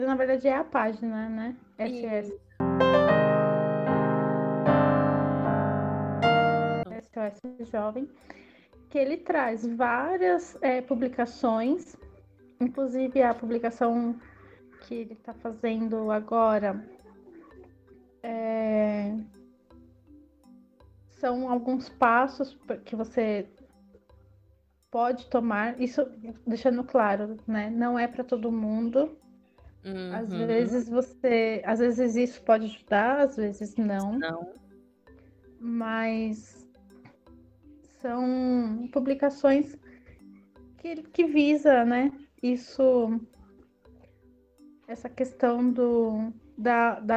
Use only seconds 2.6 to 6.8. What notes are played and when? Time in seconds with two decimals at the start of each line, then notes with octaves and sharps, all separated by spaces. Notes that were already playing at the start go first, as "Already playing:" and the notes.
Already playing: F2 C3 G3 C4
2.80 C5
2.93 D5
3.07 C3 D#3 G#3 C4 D#5
3.86 C3 D#3 G#3 C4
4.66 G2 D3 G#3 C4 D5
5.44 G2 D3 G#3 C4
6.22 G2 D#3 A#3 F5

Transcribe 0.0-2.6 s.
dizer, na verdade é a página, né? SOS,